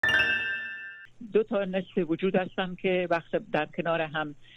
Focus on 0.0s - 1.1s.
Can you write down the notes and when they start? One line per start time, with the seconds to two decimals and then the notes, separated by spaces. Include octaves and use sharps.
0.03 A6
0.09 F7
0.14 G6
0.19 E7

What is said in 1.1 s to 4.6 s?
دو تا نصف وجود هستن که وقت در کنار هم